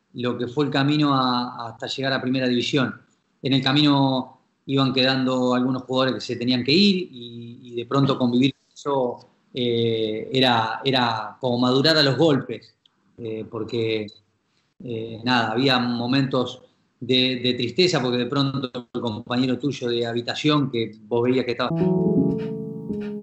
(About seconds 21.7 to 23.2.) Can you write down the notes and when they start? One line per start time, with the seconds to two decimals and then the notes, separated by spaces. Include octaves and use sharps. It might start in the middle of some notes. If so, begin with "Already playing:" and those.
Already playing: E3
21.80 F#3
21.96 A3
22.05 G#3
22.17 C#3
22.27 A3
22.89 G#3